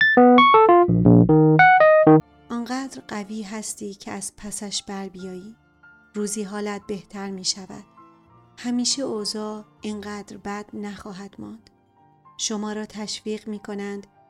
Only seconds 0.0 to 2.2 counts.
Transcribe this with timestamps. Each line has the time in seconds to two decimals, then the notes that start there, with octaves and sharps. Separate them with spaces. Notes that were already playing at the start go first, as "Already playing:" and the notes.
0.01 A6
0.17 B3
0.38 C#6
0.54 A4
0.69 F4
0.88 A#1
1.05 A#1
1.29 D#3
1.59 F#5
1.80 D#5
2.07 D#3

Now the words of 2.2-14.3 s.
آنقدر قوی هستی که از پسش بر بیایی. روزی حالت بهتر می شود. همیشه اوضاع اینقدر بد نخواهد ماند. شما را تشویق می کنند